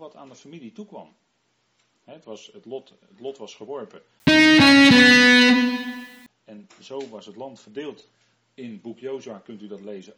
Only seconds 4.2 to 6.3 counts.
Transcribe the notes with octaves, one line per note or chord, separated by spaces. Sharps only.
D#4
C#4
B3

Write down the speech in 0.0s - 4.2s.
wat aan de familie toekwam. Het, was, het, lot, het lot was geworpen